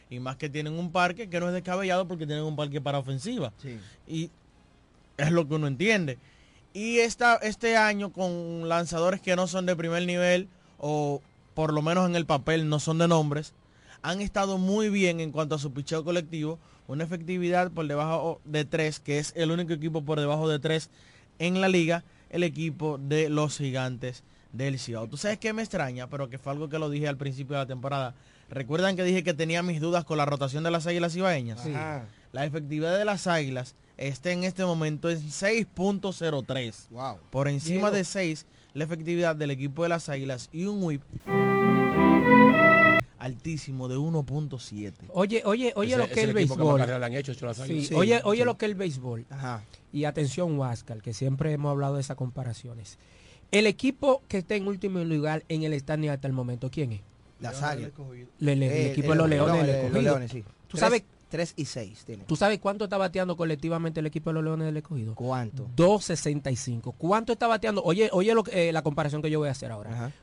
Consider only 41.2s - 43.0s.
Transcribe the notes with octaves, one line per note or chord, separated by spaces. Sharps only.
C3 E3 G3 G4
C3 F#3 A3 C4
E2 D#3 G3 C4 E4
C3 D#3 A3 C4 B4
B2 G3 D#4 E5